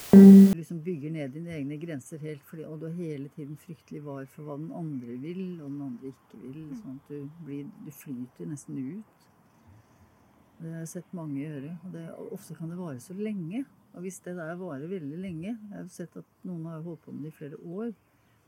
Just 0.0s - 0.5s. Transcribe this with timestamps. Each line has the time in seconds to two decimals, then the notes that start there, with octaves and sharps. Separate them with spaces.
0.13 G3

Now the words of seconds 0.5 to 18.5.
liksom bygger ned dine egne grenser helt, fordi, og du er hele tiden fryktelig var for hva den andre vil, og den andre ikke vil. Mm. Sånn at du, blir, du flyter nesten ut. Det har jeg sett mange gjøre. Og, det, og ofte kan det vare så lenge. Og hvis det der varer veldig lenge Jeg har sett at noen har holdt på med det i flere år.